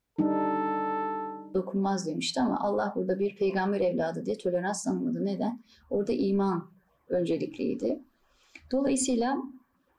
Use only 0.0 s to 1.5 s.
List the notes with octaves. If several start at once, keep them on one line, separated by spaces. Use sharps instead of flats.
G3 D4 D#4 A4